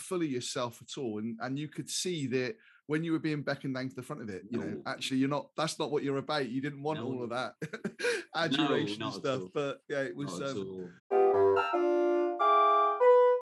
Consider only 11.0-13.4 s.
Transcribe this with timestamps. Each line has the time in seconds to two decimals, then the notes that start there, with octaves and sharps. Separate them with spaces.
11.11 G#3 B3 F4 G4
11.33 G2
11.56 F5 G5 A5 A#5 E6 F6
11.73 D4 F4
12.40 E4 G#4 F5 G5 D6
13.00 B4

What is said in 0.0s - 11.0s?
fully yourself at all and and you could see that when you were being beckoned down to the front of it you know actually you're not that's not what you're about you didn't want No. all of that adulation stuff but yeah it was not at um, all.